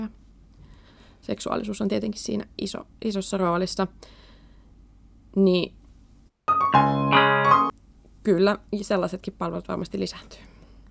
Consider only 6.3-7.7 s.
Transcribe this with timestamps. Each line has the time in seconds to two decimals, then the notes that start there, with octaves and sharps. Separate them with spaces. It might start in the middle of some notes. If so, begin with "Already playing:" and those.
6.48 D#6
6.61 C#6
6.74 C#2 G#5 C6
7.13 C#3 G#3 C#4
7.45 C#6
7.51 C6 D#6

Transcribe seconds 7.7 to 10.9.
kyllä sellaisetkin palvelut varmasti lisääntyy.